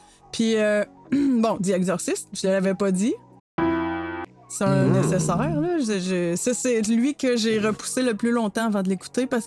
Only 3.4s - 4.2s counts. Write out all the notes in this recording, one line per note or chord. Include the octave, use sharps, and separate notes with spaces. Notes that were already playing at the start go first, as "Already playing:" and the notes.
F2 E4